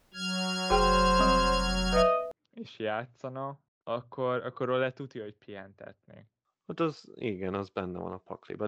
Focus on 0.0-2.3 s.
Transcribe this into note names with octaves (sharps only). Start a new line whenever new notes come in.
F#3 F6 G#6
F1 F#4 G#4 C5 G5
G3 C4
B4 D#5 E5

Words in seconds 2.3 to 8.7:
és játszana, akkor, akkor le tudja, hogy pihentetnék. Hát az, igen, az benne van a pakliba.